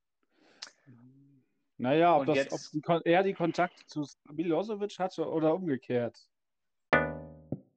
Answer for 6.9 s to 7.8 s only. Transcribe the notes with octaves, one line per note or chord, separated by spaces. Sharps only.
D#2 B3 D4